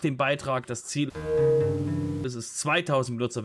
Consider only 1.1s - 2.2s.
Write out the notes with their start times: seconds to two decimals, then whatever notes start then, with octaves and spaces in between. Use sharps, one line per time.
1.15 D#2
1.37 C#3
1.60 G2
1.87 E3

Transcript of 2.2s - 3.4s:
ist es, 2000 Benutzer